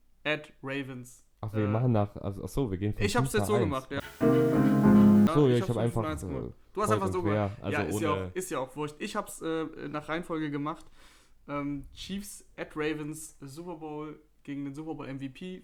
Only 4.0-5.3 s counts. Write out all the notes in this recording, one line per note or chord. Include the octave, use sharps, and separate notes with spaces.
C3 D#3 A#3
C#3 G#3 C4 D#4
G#2 F3 G#3 C4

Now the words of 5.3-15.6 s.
Achso, ja, ich, ich habe einfach. Äh, du hast einfach so gemacht. Also ja, ist ja, auch, ist ja auch wurscht. Ich hab's äh, nach Reihenfolge gemacht. Ähm, Chiefs at Ravens, Super Bowl gegen den Super Bowl MVP.